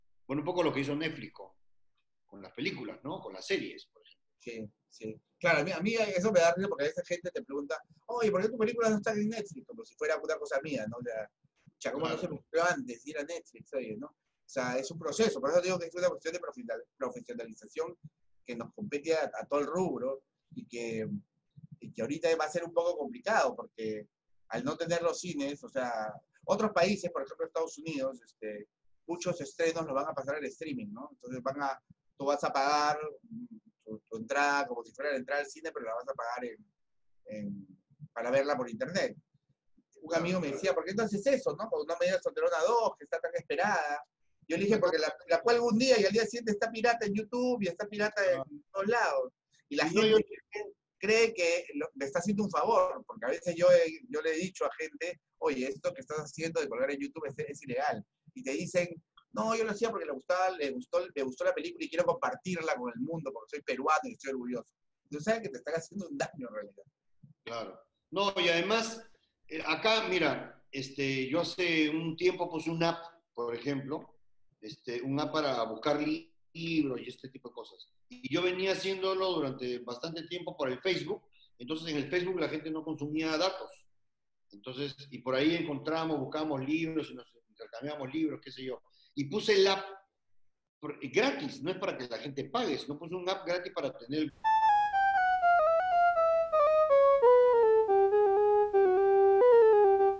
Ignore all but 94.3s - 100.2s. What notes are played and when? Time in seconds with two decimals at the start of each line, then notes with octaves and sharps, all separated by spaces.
94.44 A5
94.61 A5
94.69 G#5
94.93 G5
95.13 G5
95.17 F#5
95.42 F5
95.59 D#5
95.67 E5
95.80 F#5
95.92 F5
96.16 E5
96.52 D#5
96.60 D5
96.67 D#5
96.90 C#5
97.22 A#4
97.26 B4
97.53 A#4
97.63 A4
97.88 G4
98.12 G#4
98.26 G4
98.37 G#4
98.73 G4
98.85 F#4
98.97 G4
99.41 B4
99.52 A#4
99.62 A4
99.73 G#4
99.84 G4
99.99 G4